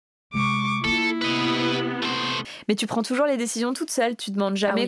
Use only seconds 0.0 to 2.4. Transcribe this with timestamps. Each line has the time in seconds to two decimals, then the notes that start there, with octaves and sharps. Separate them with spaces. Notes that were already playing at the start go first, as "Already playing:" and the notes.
0.34 C3 G#3 C#6 D6
0.84 A#3 E4 F4 A4
1.22 C3 B3 B4 D#5
2.03 A3 C5